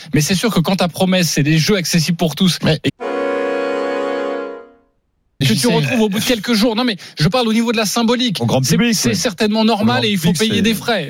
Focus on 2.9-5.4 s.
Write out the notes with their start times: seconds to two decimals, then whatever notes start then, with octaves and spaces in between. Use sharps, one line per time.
3.01 G#3 B3 C#4 F4 F#4 A#4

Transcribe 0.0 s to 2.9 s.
Mais c'est sûr que quand ta promesse c'est des jeux accessibles pour tous Mais et